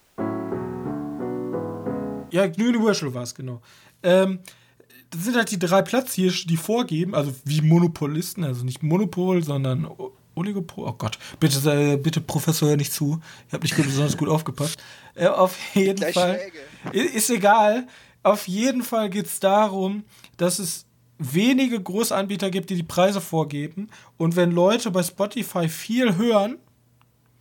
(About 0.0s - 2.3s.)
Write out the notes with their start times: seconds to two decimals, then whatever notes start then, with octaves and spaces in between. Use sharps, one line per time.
0.18 A2 F#3 C#4 E4
0.52 E2 B2 F#3
0.85 D2 D3 A3
1.19 B2 F#3 B3 D4 F#4
1.53 G#2 E3 B3
1.86 E2 C#3 G#3 B3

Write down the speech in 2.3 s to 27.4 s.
Ja, Universal war es, genau. Ähm, das sind halt die drei Platzhirsche, die vorgeben, also wie Monopolisten, also nicht Monopol, sondern Oligopol. Oh Gott, bitte, äh, bitte Professor, hör nicht zu. Ich habe nicht besonders gut aufgepasst. Äh, auf jeden Gleich Fall. Schläge. Ist egal. Auf jeden Fall geht es darum, dass es wenige Großanbieter gibt, die die Preise vorgeben. Und wenn Leute bei Spotify viel hören,